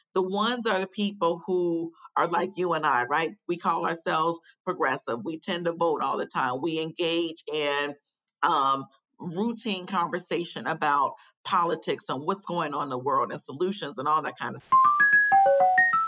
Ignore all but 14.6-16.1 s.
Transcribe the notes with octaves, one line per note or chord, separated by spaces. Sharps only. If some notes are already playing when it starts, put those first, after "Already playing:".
C6
D6
G#6
G#6
G5
C#5
F#5
A#6
E6